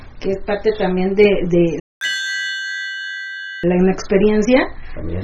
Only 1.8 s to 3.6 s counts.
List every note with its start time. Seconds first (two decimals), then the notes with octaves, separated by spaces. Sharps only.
2.01 G6 G#6 B6 F#7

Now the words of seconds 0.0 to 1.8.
que es parte también de, de